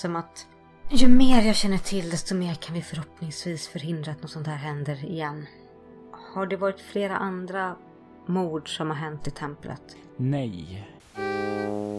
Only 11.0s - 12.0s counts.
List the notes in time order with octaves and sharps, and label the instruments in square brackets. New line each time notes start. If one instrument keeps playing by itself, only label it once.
[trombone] G#2 [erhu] G4